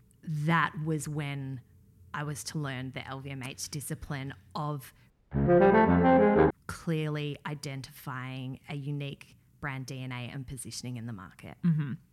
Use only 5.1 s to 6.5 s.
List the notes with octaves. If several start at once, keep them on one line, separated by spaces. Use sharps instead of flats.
C#2
F3
G3
A3
F2
C4
G#3
D#2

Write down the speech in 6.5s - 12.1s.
clearly identifying a unique brand DNA and positioning in the market.